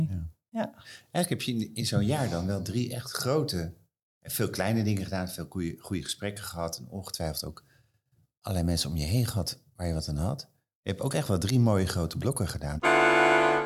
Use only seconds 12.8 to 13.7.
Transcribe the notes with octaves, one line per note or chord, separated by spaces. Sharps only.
D3 B3 C#4 E4 F4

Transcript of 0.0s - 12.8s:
Ja. Ja. Eigenlijk heb je in, in zo'n jaar dan wel drie echt grote, en veel kleine dingen gedaan, veel goede, goede gesprekken gehad en ongetwijfeld ook allerlei mensen om je heen gehad waar je wat aan had. Je hebt ook echt wel drie mooie grote blokken gedaan.